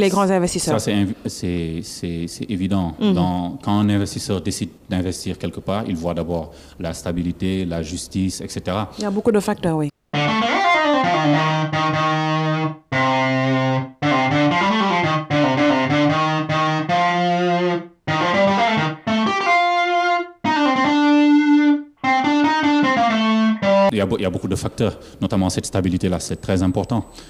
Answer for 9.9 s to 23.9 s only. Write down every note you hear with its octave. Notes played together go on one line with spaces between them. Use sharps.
D3
A3
A#3
G4
F4
D#4
D4
C4
F3
D#3
D3
D#3
D#3
D#3
C3
D3
C3
D3
F3
G3
A3
G3
F3
D#3
D3
C3
D3
C3
D3
D#3
D#3
F3
D#3
F3
G3
G3
A#3
A3
D#3
A3
G4
G4
F4
D#4
D4
C4
C4
D4
C4
D4
D#4
D4
C4
A#3
A3
G3